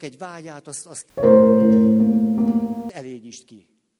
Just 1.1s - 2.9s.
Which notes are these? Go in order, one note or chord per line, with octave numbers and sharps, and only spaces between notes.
C#5
A2 A#4 C5
A2
A#3
A#3